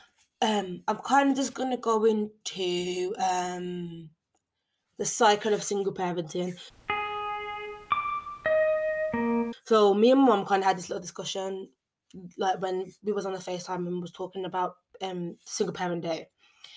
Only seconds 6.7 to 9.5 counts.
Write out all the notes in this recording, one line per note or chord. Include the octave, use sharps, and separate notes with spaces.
G#4
D6
D#5
A#3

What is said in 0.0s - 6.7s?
Um, I'm kind of just going to go into um, the cycle of single parenting.